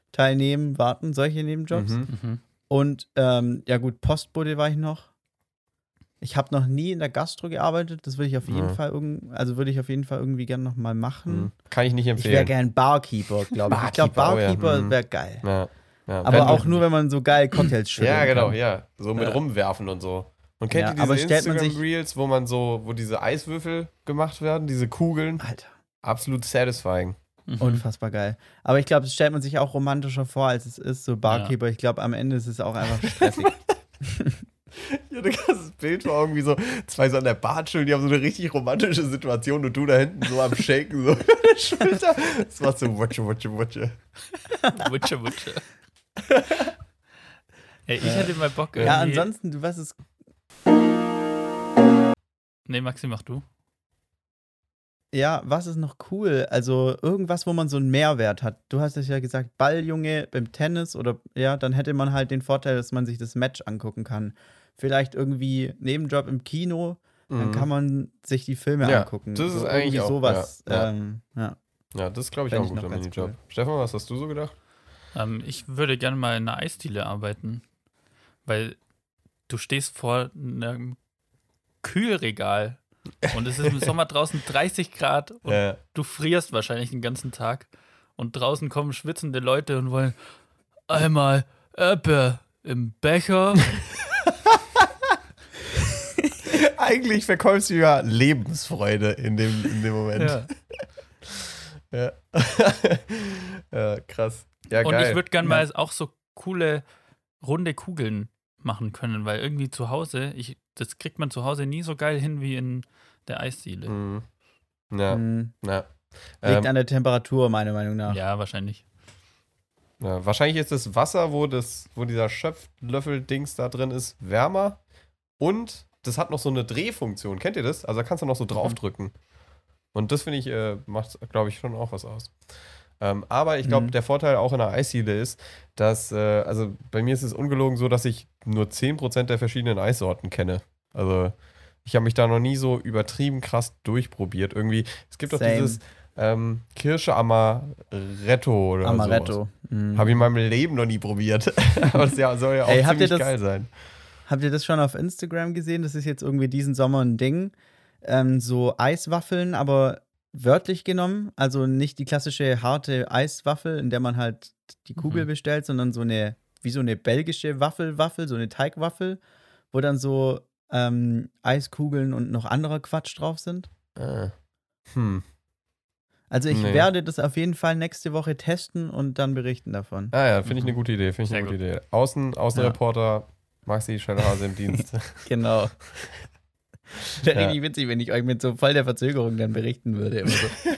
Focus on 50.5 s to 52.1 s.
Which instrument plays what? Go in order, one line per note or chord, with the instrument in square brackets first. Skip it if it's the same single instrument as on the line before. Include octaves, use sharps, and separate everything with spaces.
[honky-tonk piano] F3 A#3 D#4
B2 A#3 C#4